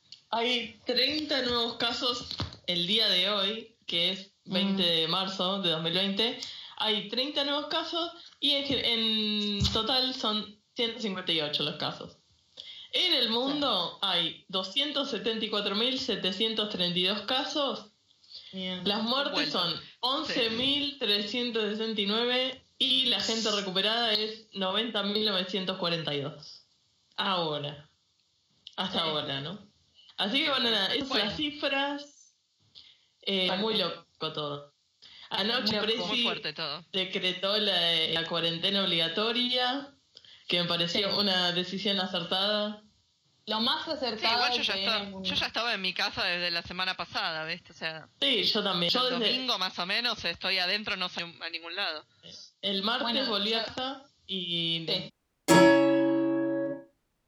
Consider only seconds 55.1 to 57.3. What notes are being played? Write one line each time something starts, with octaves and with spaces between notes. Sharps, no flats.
C#3 C#4 E4 C#5 A#5